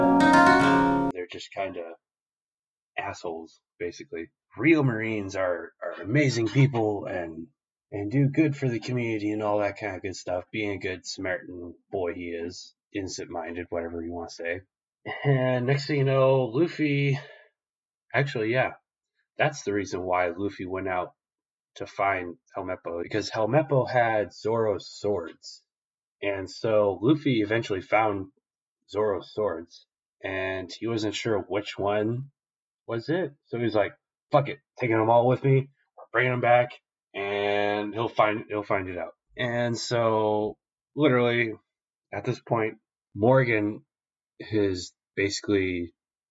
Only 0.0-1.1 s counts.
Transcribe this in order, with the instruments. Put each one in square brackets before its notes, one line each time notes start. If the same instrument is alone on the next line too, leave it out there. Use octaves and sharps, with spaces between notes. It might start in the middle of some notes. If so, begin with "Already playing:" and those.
Already playing: [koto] B2 F#3 A#3 C#4
D#4
F4
F#4
C#3 F3 A#3